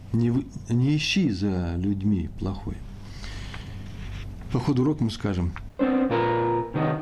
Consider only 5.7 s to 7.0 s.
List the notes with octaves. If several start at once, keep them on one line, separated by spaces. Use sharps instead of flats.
B3 C4 D4 C5
A#2 F4 A#4 B4
C3 D#3 B3 D#4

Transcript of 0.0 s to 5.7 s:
Не, не ищи за людьми плохое. По ходу урока мы скажем,